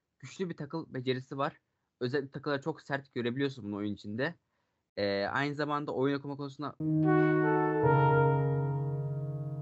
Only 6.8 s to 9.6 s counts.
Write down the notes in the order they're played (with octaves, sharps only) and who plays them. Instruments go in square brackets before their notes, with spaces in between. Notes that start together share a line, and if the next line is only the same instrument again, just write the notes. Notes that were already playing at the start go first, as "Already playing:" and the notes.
Already playing: [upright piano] D#3
[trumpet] F#4
A4
[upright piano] C#3 [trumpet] A#4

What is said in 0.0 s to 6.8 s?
güçlü bir takıl becerisi var. Özellikle takıları çok sert görebiliyorsun bunu oyun içinde. Ee, aynı zamanda oyun okuma konusunda